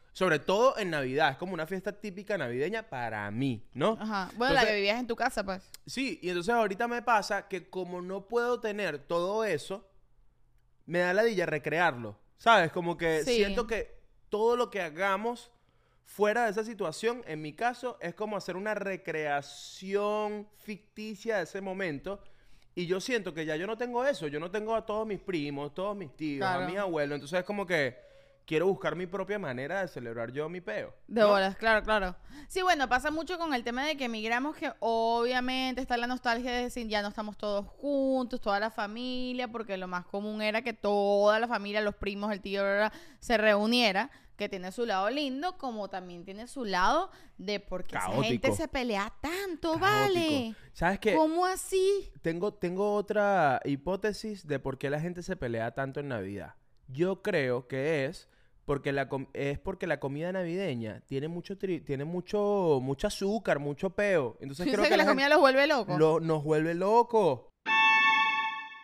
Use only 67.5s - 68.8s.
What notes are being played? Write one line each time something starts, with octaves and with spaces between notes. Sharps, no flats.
A5 C#6